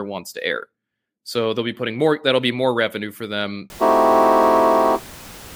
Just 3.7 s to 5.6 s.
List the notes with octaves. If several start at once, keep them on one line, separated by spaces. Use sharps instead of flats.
A3 C4 D#4 E4 F#4 G4